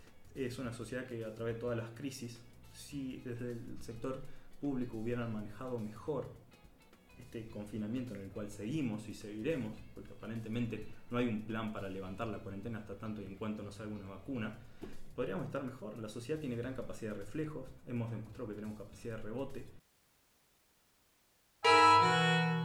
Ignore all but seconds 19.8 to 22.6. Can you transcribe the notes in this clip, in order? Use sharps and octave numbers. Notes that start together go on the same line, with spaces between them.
G#2 A#4 E5 G#5 B5
B2 E3 F#4